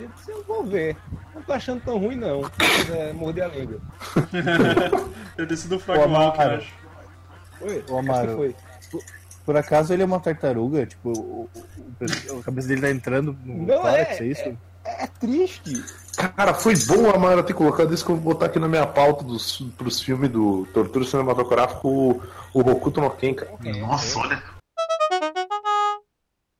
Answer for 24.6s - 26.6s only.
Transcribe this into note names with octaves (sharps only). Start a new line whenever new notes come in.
E5
E5
D#5
F#4
D#4
F#4
G#4
G#4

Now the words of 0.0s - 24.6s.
Eu disse, eu vou ver. Não tô achando tão ruim não. Mas, é, morder a língua. Deve ter sido o Frog Amaro. acho. Que Amaro. foi. Por acaso ele é uma tartaruga? Tipo, o, o- a cabeça dele tá entrando no Não, tórax, é, é isso? É triste. Cara, foi bom a Mara ter colocado isso que eu vou botar aqui na minha pauta dos, pros filmes do Tortura Cinematográfico, o, o Hokuto no Ken, cara. Nossa, olha,